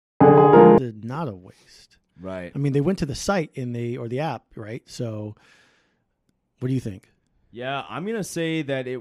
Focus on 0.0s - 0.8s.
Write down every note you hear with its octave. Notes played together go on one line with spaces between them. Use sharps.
D3 G#4
G#4
F3 G#3 A#4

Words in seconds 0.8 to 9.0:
it not a waste? right. I mean, they went to the site in the or the app, right? So, what do you think? Yeah, I'm gonna say that it